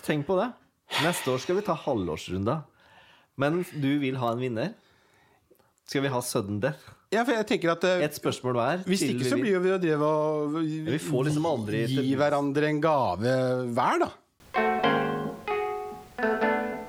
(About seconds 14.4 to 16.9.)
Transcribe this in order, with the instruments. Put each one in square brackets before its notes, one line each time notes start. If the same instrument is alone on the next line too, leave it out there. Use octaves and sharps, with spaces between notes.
[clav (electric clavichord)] A3 F#4 C5
G#1 A#3 C#4 C5 F#5 G5
F#4 G#4
A3 B3
A3 B3 D4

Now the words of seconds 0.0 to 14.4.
Tenk på det. Neste år skal vi ta halvårsrunda. Men du vil ha en vinner? Skal vi ha sudden death? Ja, for jeg tenker at eh, Et spørsmål hver? Hvis ikke så blir vi jo drevet og vi får liksom aldri gi hverandre en gave hver, da.